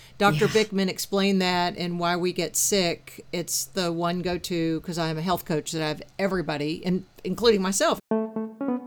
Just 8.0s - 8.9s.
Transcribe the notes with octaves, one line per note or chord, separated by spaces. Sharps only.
A3
A3
C#4
B3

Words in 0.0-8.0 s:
Dr. Yeah. Bikman explained that and why we get sick, it's the one go to because I'm a health coach that I have everybody, and including myself.